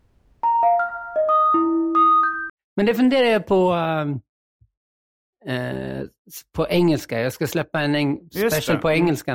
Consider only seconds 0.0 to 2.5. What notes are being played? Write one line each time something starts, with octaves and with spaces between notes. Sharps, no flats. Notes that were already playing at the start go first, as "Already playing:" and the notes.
A#5
F5
F6
D#5
D#6
E4
D#6
G6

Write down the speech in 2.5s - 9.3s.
Men det funderar jag på ehm, eh, på engelska. Jag ska släppa en eng- special på engelska